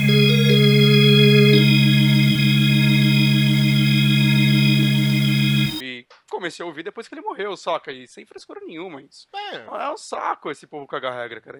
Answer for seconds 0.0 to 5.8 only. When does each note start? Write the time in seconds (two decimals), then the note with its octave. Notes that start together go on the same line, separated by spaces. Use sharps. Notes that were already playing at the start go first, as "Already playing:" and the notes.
Already playing: C#3 G#3
0.08 G#4
0.29 A#4
0.49 G#4
1.53 D#4
2.35 C#3 G#3
4.83 D#4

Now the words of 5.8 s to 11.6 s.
E comecei a ouvir depois que ele morreu, saca? E sem frescura nenhuma, isso. É, É um saco esse povo cagar regra, cara.